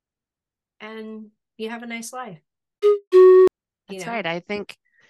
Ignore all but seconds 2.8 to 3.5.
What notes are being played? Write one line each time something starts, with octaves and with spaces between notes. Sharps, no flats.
G#4
F#4